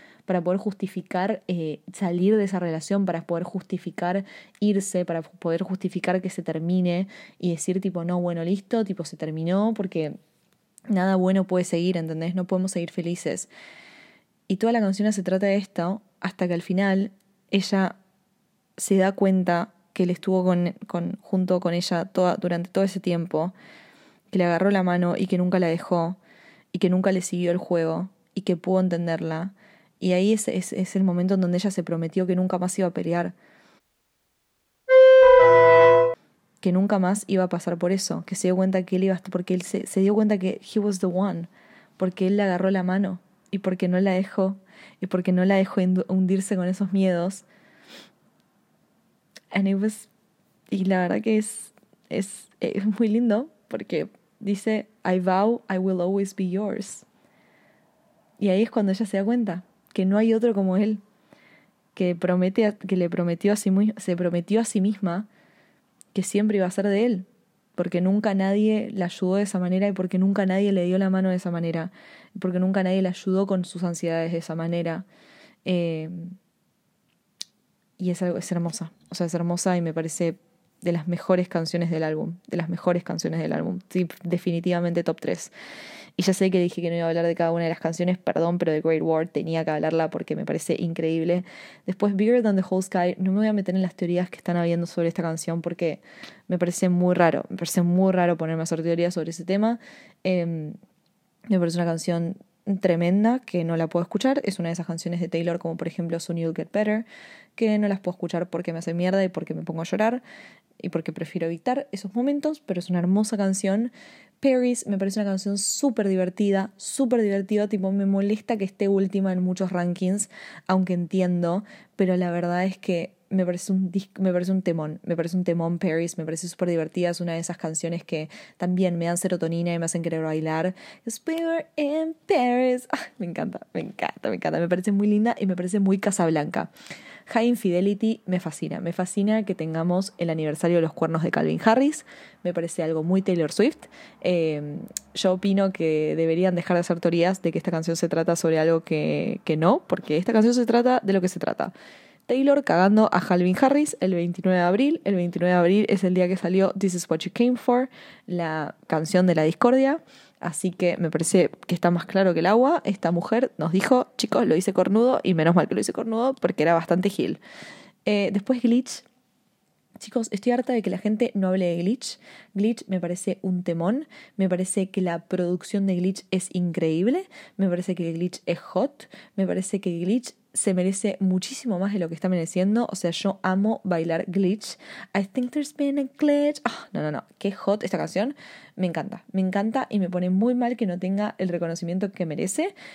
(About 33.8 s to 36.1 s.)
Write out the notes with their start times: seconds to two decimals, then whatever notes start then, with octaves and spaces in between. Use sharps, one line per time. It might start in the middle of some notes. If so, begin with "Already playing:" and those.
34.89 C5
35.22 B4
35.40 A#2 E5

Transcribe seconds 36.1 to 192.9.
que nunca más iba a pasar por eso, que se dio cuenta que él iba a porque él se, se dio cuenta que he was the one, porque él le agarró la mano y porque no la dejó, y porque no la dejó hundirse con esos miedos And y la verdad que es, es, es muy lindo porque dice, I vow I will always be yours. Y ahí es cuando ella se da cuenta que no hay otro como él, que, que le prometió a sí, se prometió a sí misma que siempre iba a ser de él, porque nunca nadie la ayudó de esa manera y porque nunca nadie le dio la mano de esa manera, porque nunca nadie la ayudó con sus ansiedades de esa manera. Eh, y es, algo, es hermosa. O sea, es hermosa y me parece de las mejores canciones del álbum. De las mejores canciones del álbum. Definitivamente top 3. Y ya sé que dije que no iba a hablar de cada una de las canciones, perdón, pero de Great War tenía que hablarla porque me parece increíble. Después, Bigger Than the Whole Sky, no me voy a meter en las teorías que están habiendo sobre esta canción porque me parece muy raro. Me parece muy raro ponerme a hacer teorías sobre ese tema. Em, me parece una canción tremenda que no la puedo escuchar. Es una de esas canciones de Taylor, como por ejemplo Soon You'll Get Better, que no las puedo escuchar porque me hace mierda y porque me pongo a llorar y porque prefiero evitar esos momentos, pero es una hermosa canción. Paris me parece una canción súper divertida, súper divertida, tipo me molesta que esté última en muchos rankings, aunque entiendo, pero la verdad es que me parece un me parece un temón, me parece un temón Paris, me parece súper divertida, es una de esas canciones que también me dan serotonina y me hacen querer bailar. We in Paris. Ah, me encanta, me encanta, me encanta, me parece muy linda y me parece muy Casablanca. High Infidelity me fascina, me fascina que tengamos el aniversario de los cuernos de Calvin Harris, me parece algo muy Taylor Swift. Eh, yo opino que deberían dejar de hacer teorías de que esta canción se trata sobre algo que, que no, porque esta canción se trata de lo que se trata. Taylor cagando a Calvin Harris el 29 de abril. El 29 de abril es el día que salió This Is What You Came For, la canción de la discordia. Así que me parece que está más claro que el agua. Esta mujer nos dijo, chicos, lo hice cornudo y menos mal que lo hice cornudo porque era bastante gil. Eh, después Glitch. Chicos, estoy harta de que la gente no hable de Glitch. Glitch me parece un temón. Me parece que la producción de Glitch es increíble. Me parece que Glitch es hot. Me parece que Glitch se merece muchísimo más de lo que está mereciendo. O sea, yo amo bailar glitch. I think there's been a glitch. Ah, no, no, no. Qué hot esta canción. Me encanta. Me encanta y me pone muy mal que no tenga el reconocimiento que merece.